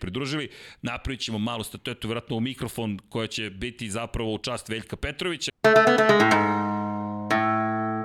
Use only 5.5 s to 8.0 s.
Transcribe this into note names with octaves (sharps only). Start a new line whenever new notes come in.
A3
A3
B3
A3
G#3
A2
G#2
A2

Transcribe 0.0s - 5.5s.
pridružili, napravit ćemo malu statuetu, vratno u mikrofon koja će biti zapravo u čast Veljka Petrovića